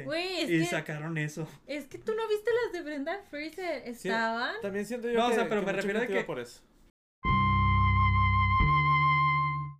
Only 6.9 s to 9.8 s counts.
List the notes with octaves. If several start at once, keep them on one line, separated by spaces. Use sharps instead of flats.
C2 G2 C6
D#2 D3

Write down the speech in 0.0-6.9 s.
Güey, es y que- sacaron eso. Es que tú no viste las de Brenda Fraser. Sí, Estaban. También siento yo No, o sea, pero que me refiero a que- por eso.